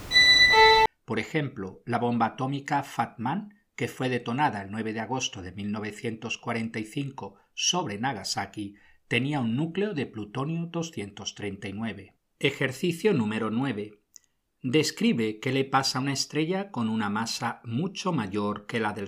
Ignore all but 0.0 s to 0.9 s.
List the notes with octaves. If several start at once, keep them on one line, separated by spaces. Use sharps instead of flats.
B6
A4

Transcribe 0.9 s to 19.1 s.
Por ejemplo, la bomba atómica Fatman, que fue detonada el 9 de agosto de 1945 sobre Nagasaki, tenía un núcleo de plutonio 239. Ejercicio número 9. Describe qué le pasa a una estrella con una masa mucho mayor que la del